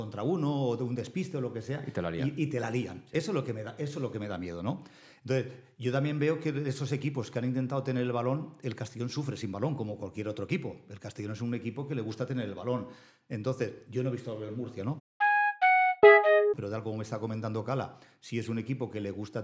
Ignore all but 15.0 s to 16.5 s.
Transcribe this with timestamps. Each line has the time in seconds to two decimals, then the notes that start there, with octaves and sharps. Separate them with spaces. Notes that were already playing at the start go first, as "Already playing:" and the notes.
15.20 G#5
15.62 F#5
16.03 G#4 E5
16.24 D#5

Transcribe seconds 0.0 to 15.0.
contra uno o de un despiste o lo que sea y te la lían. Y, te la lían. Eso, es lo que me da, eso es lo que me da miedo, ¿no? Entonces, yo también veo que esos equipos que han intentado tener el balón, el Castellón sufre sin balón como cualquier otro equipo. El Castellón es un equipo que le gusta tener el balón. Entonces, yo no he visto el Murcia, ¿no?